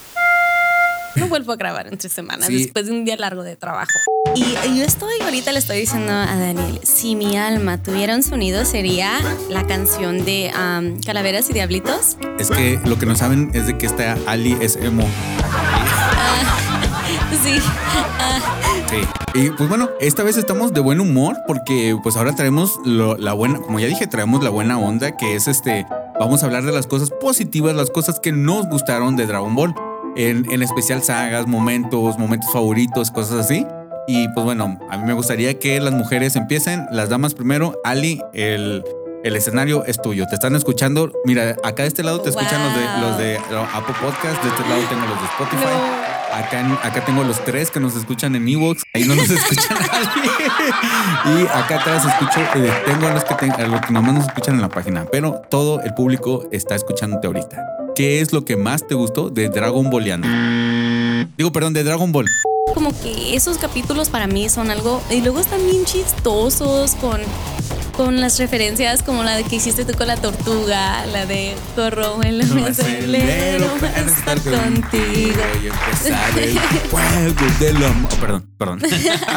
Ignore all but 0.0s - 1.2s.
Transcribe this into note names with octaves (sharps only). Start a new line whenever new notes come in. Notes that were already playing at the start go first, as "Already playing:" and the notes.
F5